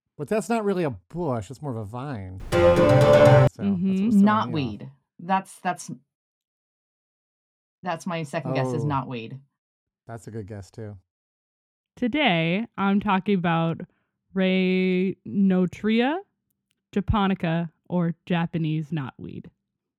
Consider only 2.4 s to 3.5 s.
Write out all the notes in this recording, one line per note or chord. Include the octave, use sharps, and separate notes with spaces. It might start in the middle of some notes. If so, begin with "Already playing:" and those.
F2 F3
D2 D3
C3
D2 D3
D2 D3
C3